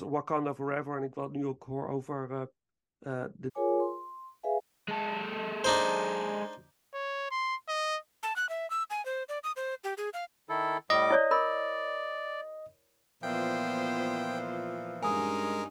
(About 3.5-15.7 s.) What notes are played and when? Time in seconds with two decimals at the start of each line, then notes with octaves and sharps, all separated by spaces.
3.55 F4 G#4 A#4 C#5 G#5 D6
3.80 C6
4.43 G#4 B4 D5 E5 F5 G#5
4.88 G#3 A4
5.64 D4 D#4 C5
6.95 C#5
7.31 C6
7.69 D#5
8.23 A5
8.36 F#6
8.49 E5
8.70 E6
8.90 G#5
9.06 C5
9.29 D5
9.44 D#6
9.56 C5
9.84 G4
9.97 G#4
10.14 F5
10.49 D#3 E4 A4
10.90 A2 G3 D#5 D6
11.10 E4 C#5 D5
11.31 A#4 D5 B5
13.23 A#2 E3 F3 B3 C5 G5
15.03 G2 G#3 C#4 D#4 A#4 G#5 D#6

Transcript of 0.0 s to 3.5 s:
Wakanda Forever, en ik wat nu ook hoor over eh, eh, de